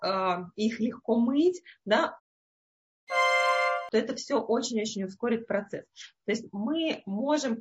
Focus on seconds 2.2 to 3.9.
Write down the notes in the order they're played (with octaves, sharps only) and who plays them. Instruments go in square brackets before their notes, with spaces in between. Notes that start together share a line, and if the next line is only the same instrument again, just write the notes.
[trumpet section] C5 D5 F5 [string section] C6 C7